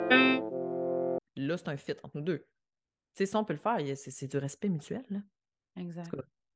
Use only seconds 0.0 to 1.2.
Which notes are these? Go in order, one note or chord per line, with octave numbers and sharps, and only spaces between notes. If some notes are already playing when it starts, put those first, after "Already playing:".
Already playing: A2 F3
C3 C4
C3 F3